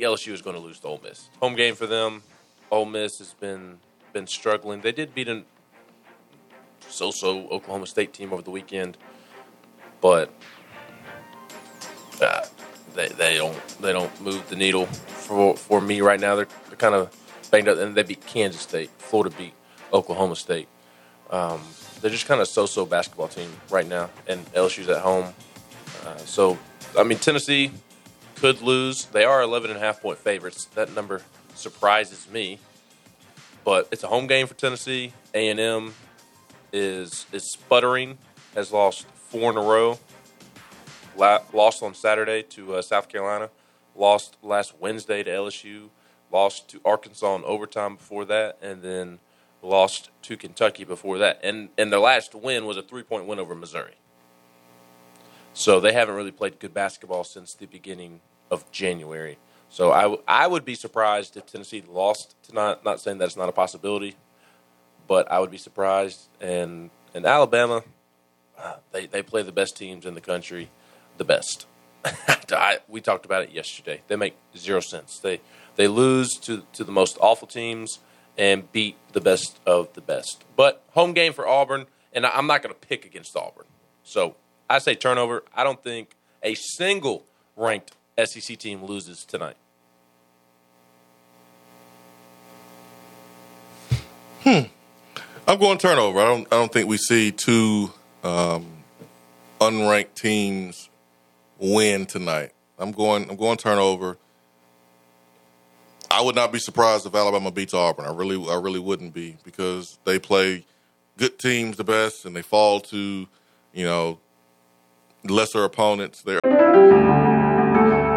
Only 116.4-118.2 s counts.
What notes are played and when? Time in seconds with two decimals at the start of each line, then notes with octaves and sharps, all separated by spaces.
116.44 C4
116.51 D4
116.59 E4
116.66 F4
116.74 G3 G4
116.90 D2
117.07 D3
117.24 D2
117.41 G3
117.58 D2
117.74 A3 A4
117.91 D2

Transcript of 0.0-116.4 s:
LSU is going to lose to Ole Miss. Home game for them. Ole Miss has been been struggling. They did beat an so-so Oklahoma State team over the weekend, but uh, they they don't they don't move the needle for for me right now. They're, they're kind of banged up, and they beat Kansas State. Florida beat Oklahoma State. Um, they're just kind of so-so basketball team right now, and LSU's at home. Uh, so, I mean, Tennessee could lose. They are 11 and a half point favorites. That number surprises me, but it's a home game for Tennessee. A and M is is sputtering. Has lost four in a row. La- lost on Saturday to uh, South Carolina. Lost last Wednesday to LSU. Lost to Arkansas in overtime before that, and then lost to Kentucky before that, and and their last win was a three point win over Missouri. So they haven't really played good basketball since the beginning of January. So I, w- I would be surprised if Tennessee lost tonight. Not saying that's not a possibility, but I would be surprised. And and Alabama, uh, they they play the best teams in the country, the best. I, we talked about it yesterday. They make zero sense. They they lose to to the most awful teams and beat the best of the best. But home game for Auburn, and I'm not going to pick against Auburn. So I say turnover. I don't think a single ranked SEC team loses tonight. Hmm. I'm going turnover. I don't. I don't think we see two um, unranked teams win tonight. I'm going. I'm going turnover. I would not be surprised if Alabama beats Auburn. I really, I really wouldn't be because they play good teams the best, and they fall to, you know, lesser opponents. They're